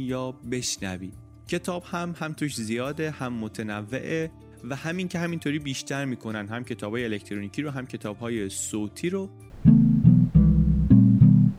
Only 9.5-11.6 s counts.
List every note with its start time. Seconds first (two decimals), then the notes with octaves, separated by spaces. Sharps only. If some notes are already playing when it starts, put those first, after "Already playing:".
9.65 C#3 E3 A3 B3
10.04 B2 E3 F#3 B3
10.34 C2 D#3 E3 G#3
10.90 A#2 G3 A3 C4
11.20 B2 D#3 G3 B3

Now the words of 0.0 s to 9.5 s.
یا بشنوی. کتاب هم هم توش زیاده هم متنوعه و همین که همینطوری بیشتر می‌کنن هم کتابای الکترونیکی رو هم کتابهای صوتی رو